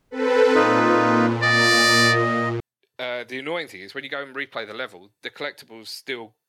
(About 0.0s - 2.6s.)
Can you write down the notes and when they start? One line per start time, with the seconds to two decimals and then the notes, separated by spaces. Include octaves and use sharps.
0.11 C4 A4 B4
0.55 A#2 D#4 F4 B4
1.43 A#2 D5 D#5